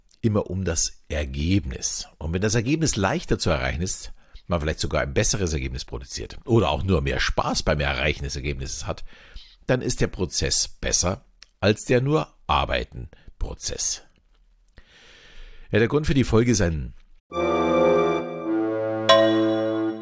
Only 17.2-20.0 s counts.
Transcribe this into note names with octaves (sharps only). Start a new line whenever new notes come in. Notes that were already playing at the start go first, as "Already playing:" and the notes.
E2 F3 D6
A2
C#5 E5 C6